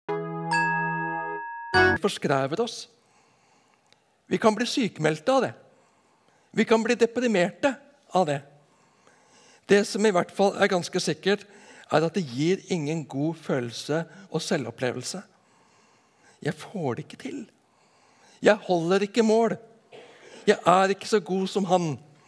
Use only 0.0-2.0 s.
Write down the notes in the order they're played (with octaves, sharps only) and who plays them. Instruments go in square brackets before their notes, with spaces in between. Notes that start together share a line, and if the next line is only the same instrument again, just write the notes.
[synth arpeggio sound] E3 G#4
[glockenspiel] A#5 G#6 E7
[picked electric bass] F#1 [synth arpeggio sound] A#3 D4 E4 [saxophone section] F#4 [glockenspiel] G#6